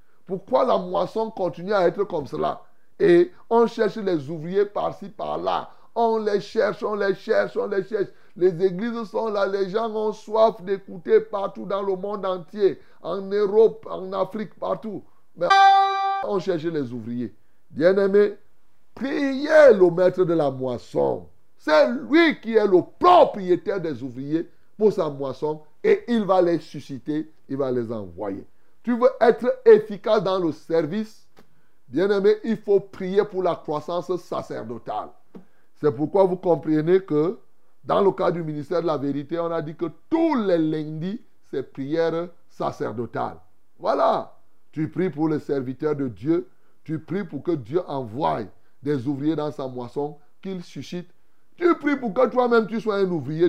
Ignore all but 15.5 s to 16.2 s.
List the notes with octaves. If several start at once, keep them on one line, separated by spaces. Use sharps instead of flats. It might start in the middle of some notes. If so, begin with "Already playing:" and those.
Already playing: G4